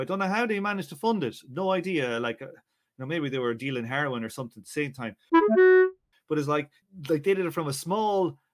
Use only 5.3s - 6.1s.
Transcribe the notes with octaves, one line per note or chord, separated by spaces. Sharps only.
E4
G#4
A3
F#4